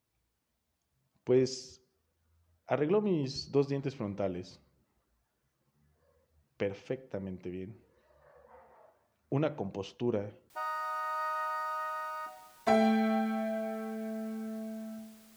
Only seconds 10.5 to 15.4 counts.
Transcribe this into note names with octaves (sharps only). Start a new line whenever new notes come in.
D#5 F#5 A#5
A3 E5 G5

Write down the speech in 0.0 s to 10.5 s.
Pues arregló mis dos dientes frontales perfectamente bien. Una compostura